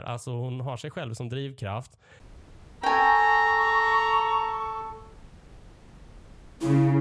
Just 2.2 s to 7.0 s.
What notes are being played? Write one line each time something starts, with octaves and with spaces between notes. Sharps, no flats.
A4 G5 G#5 A#5 C#6
C#3 E4